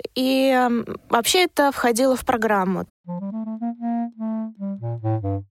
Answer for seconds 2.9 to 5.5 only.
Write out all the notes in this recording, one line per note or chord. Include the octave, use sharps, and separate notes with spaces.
F3
G3
A3
A3
A#3
A#3
A3
G3
A#2
A2
G2